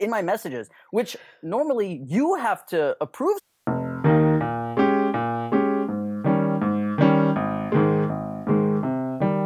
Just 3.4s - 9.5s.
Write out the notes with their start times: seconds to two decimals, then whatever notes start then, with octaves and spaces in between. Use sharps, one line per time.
3.67 F1
4.04 D#2 D#3 A#3 D#4
4.41 A#2
4.77 G#3 C#4 G4
5.14 A#2
5.52 G#3 C#4 G4
5.89 G#2
6.24 D#3 G3 C#4
6.62 G#2
6.98 D#3 G3 C#4
7.36 G#1
7.72 G#2 D#3 G#3
8.09 G#1
8.47 G#2 D#3 G#3
8.83 C3
9.20 D#3 G3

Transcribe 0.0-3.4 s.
in my messages, which normally you have to approve